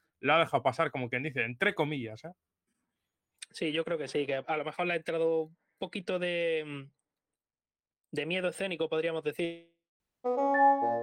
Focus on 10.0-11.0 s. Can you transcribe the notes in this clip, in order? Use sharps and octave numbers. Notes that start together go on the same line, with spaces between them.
B3
C#4
G#5 A6
A#2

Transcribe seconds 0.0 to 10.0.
la ha dejado pasar, como quien dice, entre comillas, ¿eh? Sí, yo creo que sí, que a lo mejor le ha entrado un poquito de, mm, de miedo escénico, podríamos decir,